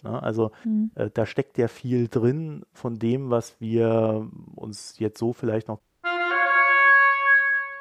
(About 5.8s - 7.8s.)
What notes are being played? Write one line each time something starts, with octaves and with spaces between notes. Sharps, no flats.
F4
F4
C#5
C#5